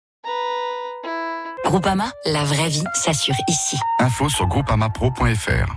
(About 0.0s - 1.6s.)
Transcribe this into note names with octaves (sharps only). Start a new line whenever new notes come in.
B4 A#5
E4